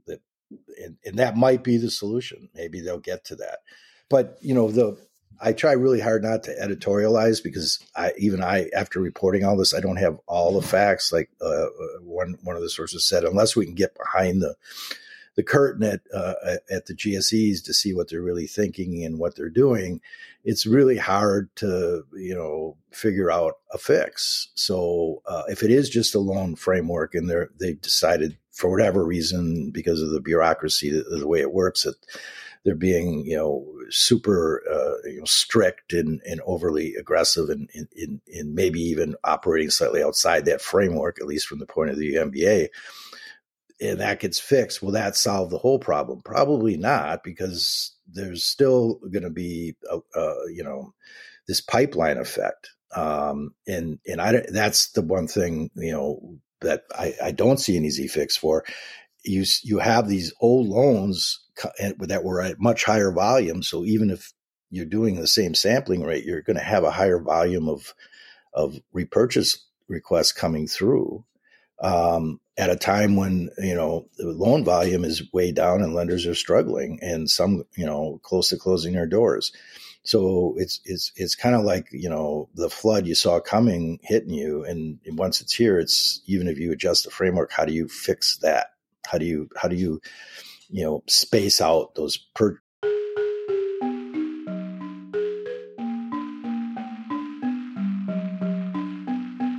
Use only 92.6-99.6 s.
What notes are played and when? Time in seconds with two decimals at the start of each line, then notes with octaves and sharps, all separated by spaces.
92.83 G#4
93.17 G#4
93.48 G4
93.81 B3
94.14 D#4
94.47 F#3
94.81 D4
95.14 G#4
95.46 B4
95.78 A#3
96.12 D4
96.44 A#3
96.77 A3
97.10 D4
97.42 B3
97.76 G3
98.08 F#3
98.42 F#3
98.74 D4
99.07 B3
99.40 B3